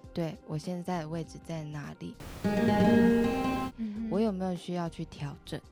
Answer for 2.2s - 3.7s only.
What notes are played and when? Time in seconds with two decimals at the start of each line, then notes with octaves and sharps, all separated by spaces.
2.44 G#3
2.57 A#3
2.68 G#3
2.80 G#3
2.84 A#3
3.24 C4
3.44 C4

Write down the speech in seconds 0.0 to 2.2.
对，我现在的位置在哪里？